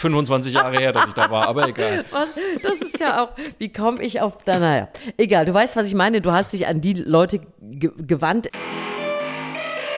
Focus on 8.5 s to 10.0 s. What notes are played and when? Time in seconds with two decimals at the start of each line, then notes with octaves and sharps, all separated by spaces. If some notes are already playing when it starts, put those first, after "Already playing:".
8.54 B2 E3
8.71 E3 G#3
8.98 D5
9.20 D#3 C4
9.56 D#5 E5
9.78 C5 D5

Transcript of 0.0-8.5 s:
25 Jahre her, dass ich da war, aber egal. Was? Das ist ja auch, wie komme ich auf, da, naja, egal, du weißt, was ich meine, du hast dich an die Leute ge gewandt,